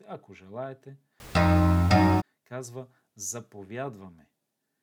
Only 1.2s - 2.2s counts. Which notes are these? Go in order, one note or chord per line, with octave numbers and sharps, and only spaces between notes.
F2 D#4
F#2 D#4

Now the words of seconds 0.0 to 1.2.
Ако желаете,